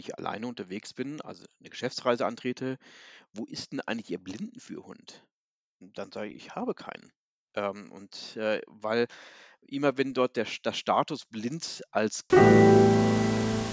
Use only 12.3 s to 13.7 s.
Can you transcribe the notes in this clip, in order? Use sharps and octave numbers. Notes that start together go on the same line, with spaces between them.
F#4
A1 A2 G3 B3 G4